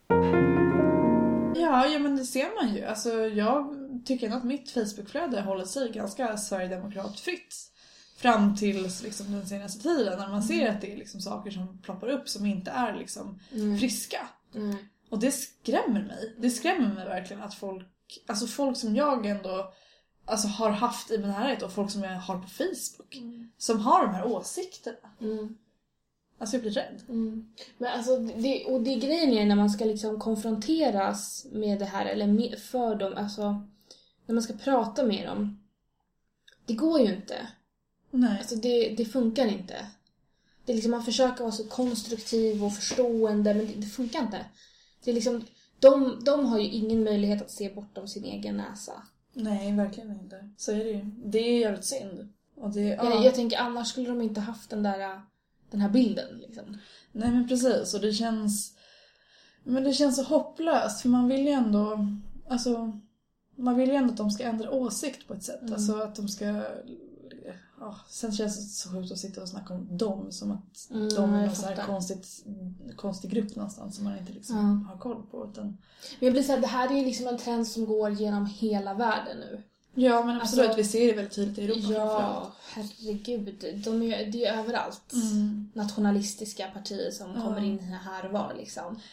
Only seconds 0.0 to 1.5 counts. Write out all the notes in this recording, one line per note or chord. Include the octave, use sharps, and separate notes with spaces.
F2 A#4
F4
C#3
F4
F#3 F4
D#4
A#3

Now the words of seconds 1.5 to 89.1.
ja, ja men det ser man ju. Alltså jag tycker ändå att mitt Facebookflöde håller sig ganska Sverigedemokratfritt. Fram till liksom, den senaste tiden när man ser att det är liksom saker som ploppar upp som inte är liksom Mm. friska. Mm. Och det skrämmer mig. Det skrämmer mig verkligen att folk, alltså folk som jag ändå alltså, har haft i min närhet och folk som jag har på Facebook som har de här åsikterna. Mm. Alltså jag blir rädd. Mm. Men alltså, det, och det grejen är när man ska liksom konfronteras med det här, eller med, för dem, alltså när man ska prata med dem. Det går ju inte. Nej. Alltså det, det funkar inte. Det är liksom, man försöker vara så konstruktiv och förstående, men det, det funkar inte. Det är liksom, de, de har ju ingen möjlighet att se bortom sin egen näsa. Nej, verkligen inte. Så är det ju. Det är jävligt synd. Och det, ja. Jag, jag tänker annars skulle de inte haft den där den här bilden liksom. Nej men precis. Och det känns... Men det känns så hopplöst för man vill ju ändå... Alltså... Man vill ju ändå att de ska ändra åsikt på ett sätt. Mm. Alltså att de ska... Ja, sen känns det så sjukt att sitta och snacka om dem som att Mm, de är någon sån här konstigt, konstig grupp någonstans som man inte liksom Ja. har koll på. Utan... Men jag blir såhär, det här är ju liksom en trend som går genom hela världen nu. Ja men absolut, Alltså- vi ser det väldigt tydligt i Europa. Ja, herregud. De är, ju- det är ju överallt. Mm. Nationalistiska partier som Ja. kommer in här och var liksom.